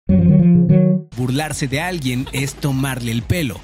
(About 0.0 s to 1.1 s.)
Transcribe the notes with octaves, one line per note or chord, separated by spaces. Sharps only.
F#2 F#3
F3
D#3 F#3
F3
C#3
D#3 F#3